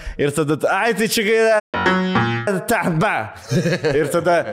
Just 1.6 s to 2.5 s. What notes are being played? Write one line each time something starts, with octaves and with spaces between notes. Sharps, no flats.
F#1
F#3
A#2